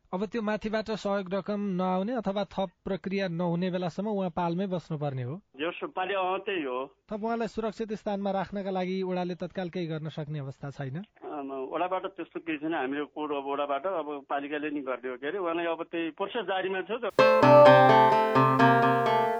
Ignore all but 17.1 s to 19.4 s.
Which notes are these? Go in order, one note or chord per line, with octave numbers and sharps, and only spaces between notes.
A3 C5
C3 D4
C3 C4
A3
A3
C3
C3 A#3
C3
A3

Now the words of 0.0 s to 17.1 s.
अब त्यो माथिबाट सहयोग रकम नआउने अथवा थप प्रक्रिया नहुने बेलासम्म उहाँ पालमै बस्नुपर्ने हो। जस पालि त्यही हो। थप उहाँलाई सुरक्षित स्थानमा राख्नका लागि ओडाले तत्काल केही गर्न सक्ने अवस्था छैन। वडाबाट त्यस्तो केही छैन। हामीले कोड अब वडाबाट अब पालिकाले नि गरिदियो के अरे? उहाँलाई अब त्यही प्रोसेस जारीमा छ